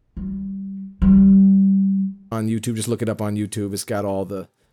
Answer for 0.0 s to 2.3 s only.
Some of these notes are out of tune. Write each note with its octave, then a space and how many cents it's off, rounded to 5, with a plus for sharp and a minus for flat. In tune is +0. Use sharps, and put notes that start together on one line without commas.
G3 -10
G3 -15